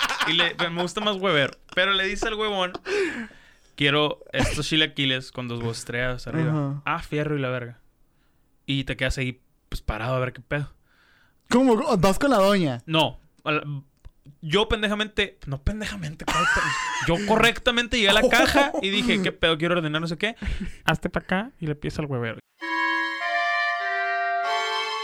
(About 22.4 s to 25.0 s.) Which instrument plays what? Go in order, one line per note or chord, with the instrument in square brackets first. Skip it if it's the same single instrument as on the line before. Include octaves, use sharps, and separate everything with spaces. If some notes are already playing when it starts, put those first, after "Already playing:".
[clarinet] E4 [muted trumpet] C#5 [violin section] C6 [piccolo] A#6
[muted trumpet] D5 [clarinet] F5
[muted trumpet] G4
[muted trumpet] G4 [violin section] A4 C6 [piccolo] C#6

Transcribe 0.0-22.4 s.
Y le, me gusta más huevero. Pero le dices al huevón quiero estos chilaquiles con dos huevos arriba. Ah, fierro y la verga. Y te quedas ahí, pues parado a ver qué pedo. ¿Cómo? ¿Vas con la doña? No. yo pendejamente, no pendejamente, yo correctamente llegué a la caja y dije, ¿qué pedo? Quiero ordenar no sé qué. Hazte para acá y le pides al huevero.